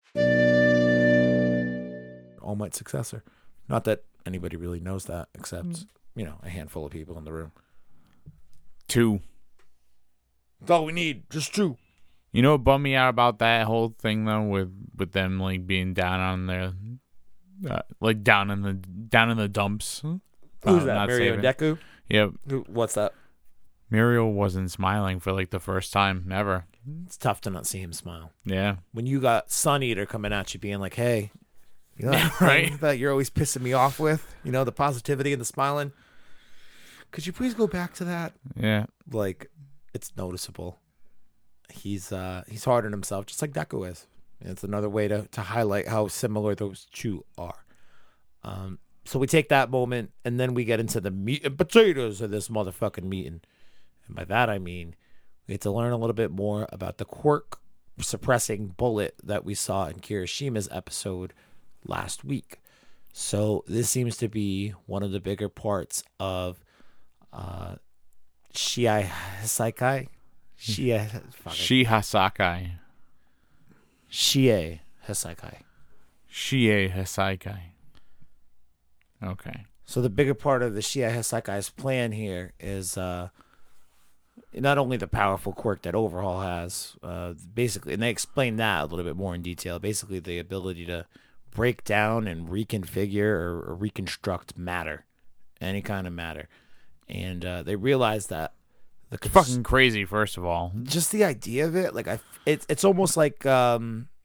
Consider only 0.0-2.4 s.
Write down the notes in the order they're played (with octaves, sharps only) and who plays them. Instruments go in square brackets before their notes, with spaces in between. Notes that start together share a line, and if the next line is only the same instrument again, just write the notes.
[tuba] B1 [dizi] D5